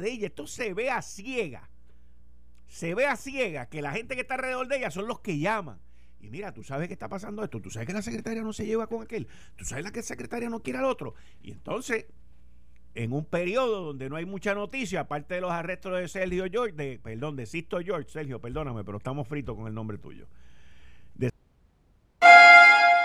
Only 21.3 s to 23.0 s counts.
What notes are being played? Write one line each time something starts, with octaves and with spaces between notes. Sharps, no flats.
F5 G#5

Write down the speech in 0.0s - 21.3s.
de ella. Esto se ve a ciega. Se ve a ciega que la gente que está alrededor de ella son los que llaman. Y mira, tú sabes que está pasando esto, tú sabes que la secretaria no se lleva con aquel, tú sabes que la secretaria no quiere al otro. Y entonces, en un periodo donde no hay mucha noticia, aparte de los arrestos de Sergio George, de, perdón, de Sisto George, Sergio, perdóname, pero estamos fritos con el nombre tuyo de